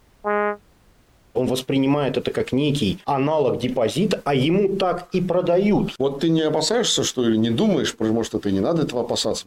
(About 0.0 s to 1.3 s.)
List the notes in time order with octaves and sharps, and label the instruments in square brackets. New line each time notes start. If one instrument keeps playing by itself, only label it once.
[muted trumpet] G#3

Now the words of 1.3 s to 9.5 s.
Он воспринимает это как некий аналог депозита, а ему так и продают. Вот ты не опасаешься, что или не думаешь, может, это и не надо этого опасаться,